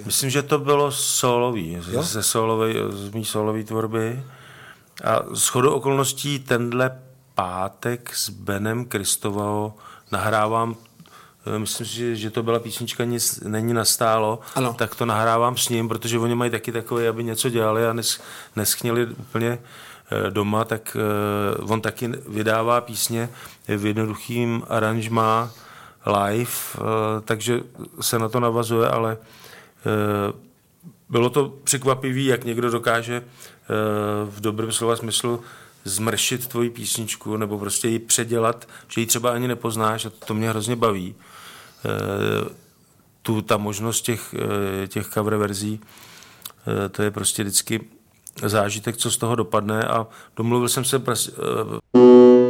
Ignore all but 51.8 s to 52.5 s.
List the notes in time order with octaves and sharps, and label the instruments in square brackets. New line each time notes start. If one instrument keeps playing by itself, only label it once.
[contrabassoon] B2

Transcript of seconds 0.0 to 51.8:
Myslím, že to bylo solový, jo? ze solovej, z mý solové tvorby. A s chodou okolností tenhle pátek s Benem Kristovou nahrávám eh, myslím si, že to byla písnička Nic není nastálo, ano. tak to nahrávám s ním, protože oni mají taky takové, aby něco dělali a nes, neschněli úplně Eh, doma, tak eh, on taky vydává písně v jednoduchým aranžmá live, eh, takže se na to navazuje, ale bylo to překvapivý, jak někdo dokáže v dobrém slova smyslu zmršit tvoji písničku nebo prostě ji předělat, že ji třeba ani nepoznáš a to mě hrozně baví. Tu, ta možnost těch, těch cover verzí, to je prostě vždycky zážitek, co z toho dopadne a domluvil jsem se, eh,